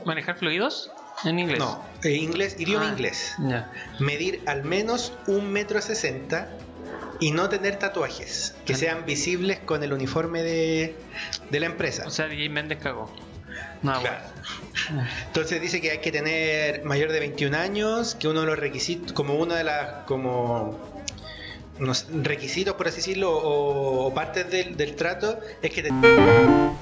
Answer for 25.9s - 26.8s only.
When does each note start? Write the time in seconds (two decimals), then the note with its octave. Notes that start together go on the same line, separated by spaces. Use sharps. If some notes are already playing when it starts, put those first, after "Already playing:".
Already playing: C3
26.03 A#4
26.17 G2 G4
26.25 A#2 A#4
26.36 C3
26.47 D3 F4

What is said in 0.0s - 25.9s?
¿Manejar fluidos? En inglés. No, eh, inglés, idioma Ah, inglés. Medir al menos un metro sesenta y no tener tatuajes que sean visibles con el uniforme de, de la empresa. O sea, DJ Méndez cagó. No, Claro. bueno. Entonces dice que hay que tener mayor de 21 años, que uno de los requisitos, como uno de las como no sé, requisitos, por así decirlo, o, o partes del, del trato, es que te